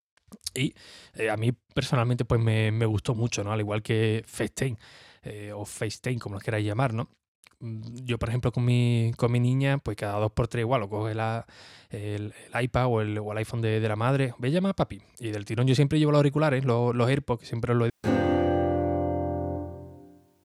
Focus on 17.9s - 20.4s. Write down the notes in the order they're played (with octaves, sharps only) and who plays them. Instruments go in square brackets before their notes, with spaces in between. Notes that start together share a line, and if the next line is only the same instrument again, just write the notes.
[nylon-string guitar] F2 C3 B3 C4 D4